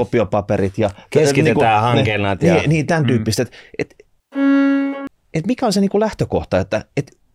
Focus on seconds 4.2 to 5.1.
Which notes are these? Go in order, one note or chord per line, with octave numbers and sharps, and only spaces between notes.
C#4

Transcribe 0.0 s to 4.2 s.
kopiopaperit ja keskitetään niin hankennat. Ja... Niin, niin tämän mm. tyyppistä. Et, et,